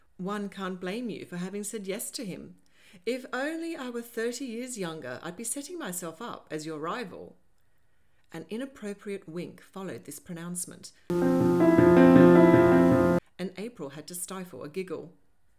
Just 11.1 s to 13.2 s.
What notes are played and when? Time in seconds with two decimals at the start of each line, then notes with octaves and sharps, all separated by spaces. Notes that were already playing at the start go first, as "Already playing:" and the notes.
Already playing: F3
11.22 C4
11.40 F3
11.60 E4
11.78 F3
11.97 C4
12.16 F3
12.35 E4
12.54 F3
12.72 C4
12.91 F3